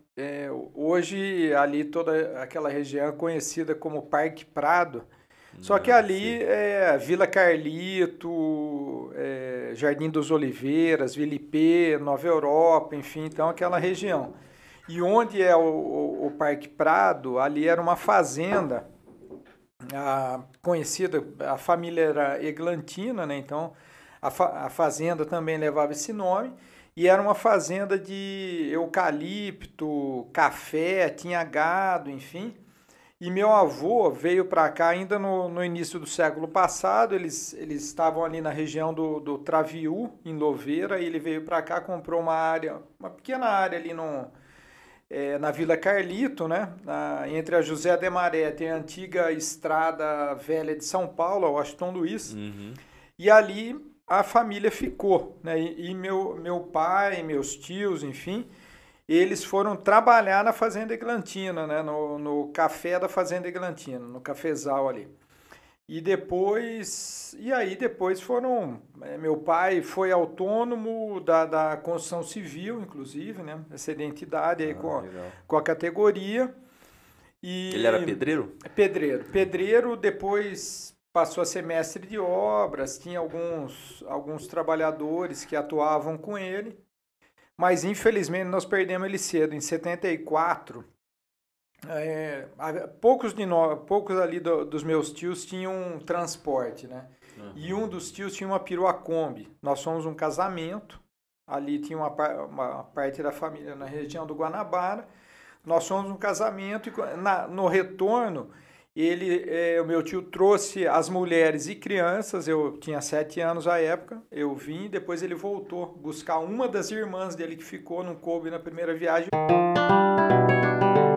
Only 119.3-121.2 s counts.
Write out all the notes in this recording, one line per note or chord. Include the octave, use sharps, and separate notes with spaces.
D#3
F3
D4
G3
E4
B2
C#5
D4
G3
D3